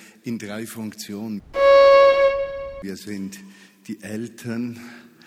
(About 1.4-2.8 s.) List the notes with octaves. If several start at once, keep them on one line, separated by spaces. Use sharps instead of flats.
C#5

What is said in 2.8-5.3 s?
Wir sind die Eltern